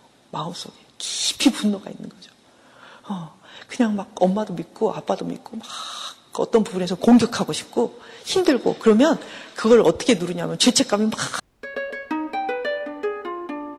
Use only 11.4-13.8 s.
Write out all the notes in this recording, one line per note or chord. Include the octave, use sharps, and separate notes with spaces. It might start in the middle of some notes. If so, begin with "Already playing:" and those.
C#5
C#5
C#5
D#4
G5
B4
D5
D4
G#4
F4
D4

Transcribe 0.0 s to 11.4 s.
마음속에. 깊이 분노가 있는 거죠. 어, 그냥 막 엄마도 믿고 아빠도 믿고 막 어떤 부분에서 공격하고 싶고 힘들고 그러면 그걸 어떻게 누르냐면 죄책감이 막